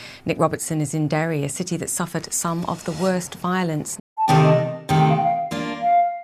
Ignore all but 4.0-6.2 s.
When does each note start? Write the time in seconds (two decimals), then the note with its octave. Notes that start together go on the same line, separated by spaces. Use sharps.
4.18 A5
4.28 C3 D#3 A3 D4 G5
4.43 D#5
4.89 C3 D#3 A3 G5
5.00 G5
5.10 F5
5.17 G5
5.24 F5
5.51 A#3 D4 F4
5.82 F5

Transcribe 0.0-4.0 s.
Nic Robertson is in Derry, a city that suffered some of the worst violence.